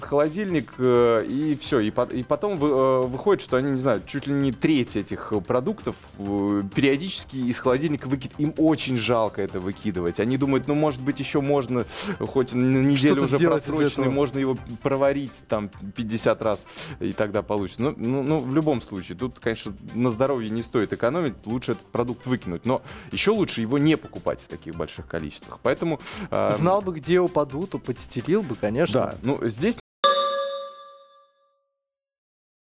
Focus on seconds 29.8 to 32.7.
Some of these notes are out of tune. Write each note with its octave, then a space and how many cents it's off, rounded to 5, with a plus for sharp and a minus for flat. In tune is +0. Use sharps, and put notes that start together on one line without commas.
C#5 +0 D6 +0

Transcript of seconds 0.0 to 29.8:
холодильник, и все, и, и потом выходит, что они, не знаю, чуть ли не треть этих продуктов периодически из холодильника выкид. Им очень жалко это выкидывать. Они думают, ну, может быть, еще можно, хоть на неделю уже просроченный, можно его проварить там 50 раз, и тогда получится. Ну, ну, ну, в любом случае, тут, конечно, на здоровье не стоит экономить, лучше этот продукт выкинуть. Но еще лучше его не покупать в таких больших количествах. Поэтому... Э, Знал бы, где упаду, то подстелил бы, конечно. Да, ну, здесь,